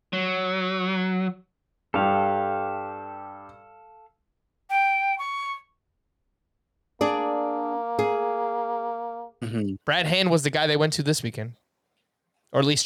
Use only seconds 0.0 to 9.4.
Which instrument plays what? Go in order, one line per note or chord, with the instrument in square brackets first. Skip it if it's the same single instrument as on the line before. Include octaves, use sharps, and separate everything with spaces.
[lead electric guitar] F#3
[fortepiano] G2 G4 [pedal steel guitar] A4 F5
[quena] G5
C#6
[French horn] A#3 [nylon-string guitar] D4 G#4 D5
[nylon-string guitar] G#4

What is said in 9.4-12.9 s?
Mm-hmm. Brad Hand was the guy they went to this weekend, or at least